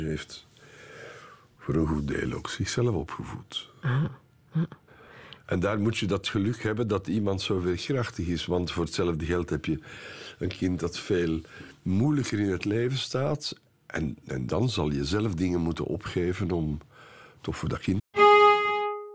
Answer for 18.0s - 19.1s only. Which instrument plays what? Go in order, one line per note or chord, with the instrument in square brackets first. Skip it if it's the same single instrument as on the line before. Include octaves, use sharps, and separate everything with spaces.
[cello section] G#4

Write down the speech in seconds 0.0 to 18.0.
heeft voor een goed deel ook zichzelf opgevoed. En daar moet je dat geluk hebben dat iemand zo veerkrachtig is. Want voor hetzelfde geld heb je een kind dat veel moeilijker in het leven staat. En, en dan zal je zelf dingen moeten opgeven om toch voor dat kind